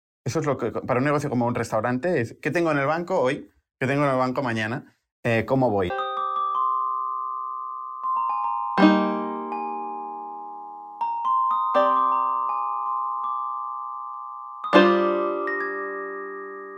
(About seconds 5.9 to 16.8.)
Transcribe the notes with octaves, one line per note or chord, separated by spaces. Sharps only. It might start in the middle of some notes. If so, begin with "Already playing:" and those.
Already playing: G4 C5
D#6
D6
D6
C6
C6
A#5
G#5
A#5
G3 A#3 D#4
G#5
A#5
C6
D#6
C4 G4 D5 D6
C6
D6
A#5
G#5
C6
D6
D#6
G3 D4 F4 C5 D6
A#6
G#6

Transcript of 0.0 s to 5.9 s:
Eso es lo que, para un negocio como un restaurante, es ¿qué tengo en el banco hoy? ¿Qué tengo en el banco mañana? Eh, ¿Cómo voy?